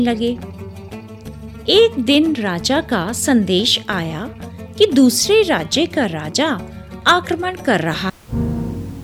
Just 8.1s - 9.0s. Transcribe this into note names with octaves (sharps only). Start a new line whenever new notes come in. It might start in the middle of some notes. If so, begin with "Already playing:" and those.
G#1 D#2 C3 E3 A#3
F#2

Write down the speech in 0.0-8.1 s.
लगे। एक दिन राजा का संदेश आया कि दूसरे राज्य का राजा आक्रमण कर रहा